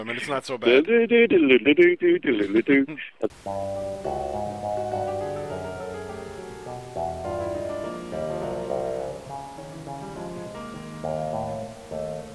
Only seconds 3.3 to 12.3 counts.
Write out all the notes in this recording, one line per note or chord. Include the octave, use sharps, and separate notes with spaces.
G2
F#3 G4
C#2 F#4
G#2
D#4
G#2
F#4
G2 F#4
G4
D3 G#4
A4
F#2 A#4
A#4
F#2 A4
G#4
A3 G4
F#3 F#4
B2 G4
E2 F#4
G2 F4
E4
G#3 D#4
D4
F3 A#3
D#2 G3
F3
C2 F#3
F3
C2
C#3
C#3
D#3 C#4
E3
C#3
G3
F3 G#3
G#3
C3
A#3
D#3
D#2
A2
A#3
D#2 A3